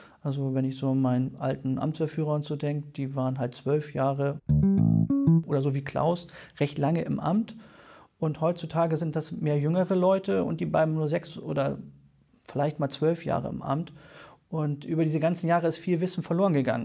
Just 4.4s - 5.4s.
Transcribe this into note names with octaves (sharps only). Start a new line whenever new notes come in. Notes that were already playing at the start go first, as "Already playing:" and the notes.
D2
G3
A1
C#4
E3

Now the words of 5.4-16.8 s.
oder so wie Klaus, recht lange im Amt. Und heutzutage sind das mehr jüngere Leute und die bleiben nur sechs oder vielleicht mal zwölf Jahre im Amt. Und über diese ganzen Jahre ist viel Wissen verloren gegangen.